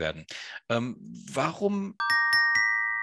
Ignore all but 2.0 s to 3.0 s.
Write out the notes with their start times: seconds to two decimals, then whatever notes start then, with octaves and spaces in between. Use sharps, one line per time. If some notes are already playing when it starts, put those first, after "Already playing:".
Already playing: A#5 D6 G6
2.10 A#6
2.33 A#6
2.55 B6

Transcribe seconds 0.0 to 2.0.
werden. Ähm, warum